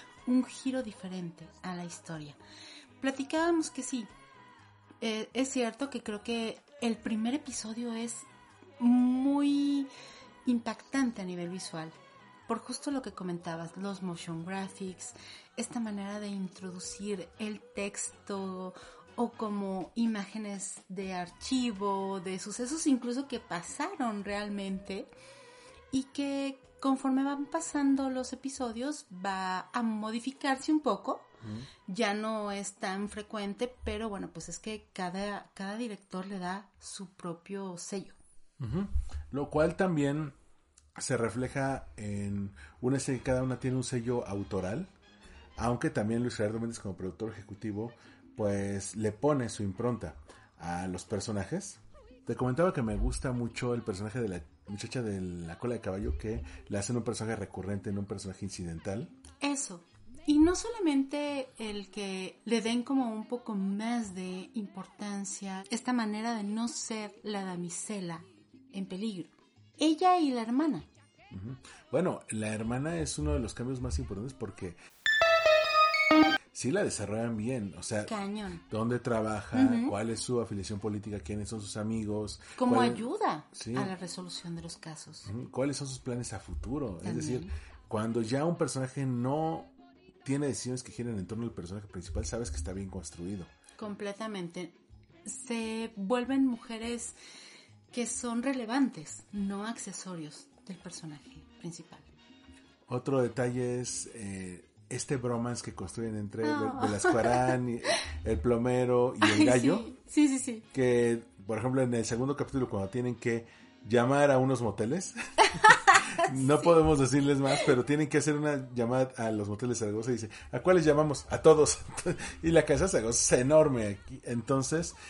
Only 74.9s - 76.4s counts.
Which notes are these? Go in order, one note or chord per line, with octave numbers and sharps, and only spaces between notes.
A6
E5
D#5
D#6
C#7
D#4
G5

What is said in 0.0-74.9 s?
un giro diferente a la historia. Platicábamos que sí, eh, es cierto que creo que el primer episodio es muy impactante a nivel visual. Por justo lo que comentabas, los motion graphics, esta manera de introducir el texto o como imágenes de archivo, de sucesos incluso que pasaron realmente y que conforme van pasando los episodios va a modificarse un poco. Ya no es tan frecuente, pero bueno, pues es que cada, cada director le da su propio sello. Lo cual también se refleja en una serie que cada una tiene un sello autoral, aunque también Luis Gerardo Méndez como productor ejecutivo pues le pone su impronta a los personajes. Te comentaba que me gusta mucho el personaje de la muchacha de la cola de caballo que le hacen un personaje recurrente en un personaje incidental. Eso. Y no solamente el que le den como un poco más de importancia, esta manera de no ser la damisela en peligro. Ella y la hermana. Bueno, la hermana es uno de los cambios más importantes porque